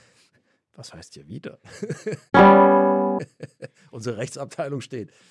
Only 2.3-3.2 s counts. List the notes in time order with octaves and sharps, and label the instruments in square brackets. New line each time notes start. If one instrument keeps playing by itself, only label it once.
[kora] G3 B3 C#4